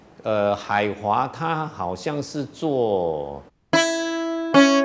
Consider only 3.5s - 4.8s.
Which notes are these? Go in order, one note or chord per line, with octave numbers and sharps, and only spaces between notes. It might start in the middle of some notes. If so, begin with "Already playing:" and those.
E4
C#4